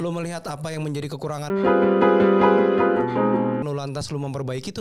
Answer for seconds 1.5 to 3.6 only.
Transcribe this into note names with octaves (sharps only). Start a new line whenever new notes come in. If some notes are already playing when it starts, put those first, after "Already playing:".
Already playing: G3
C4 F4 G#4 B4
G3
C4 F4 G#4 B4
G3
C4 F4 G#4 B4
G3
C4 F4 G#4 B4
B2
G#3 C4 D#4
B2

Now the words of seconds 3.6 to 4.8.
lu lantas lu memperbaiki itu